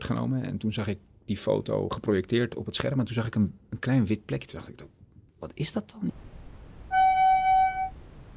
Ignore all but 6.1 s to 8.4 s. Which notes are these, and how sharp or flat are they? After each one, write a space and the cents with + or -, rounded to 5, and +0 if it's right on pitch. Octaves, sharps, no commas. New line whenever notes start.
F#5 +40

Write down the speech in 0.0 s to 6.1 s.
genomen. En toen zag ik die foto geprojecteerd op het scherm. En toen zag ik een, een klein wit plekje. Toen dacht ik, wat is dat dan?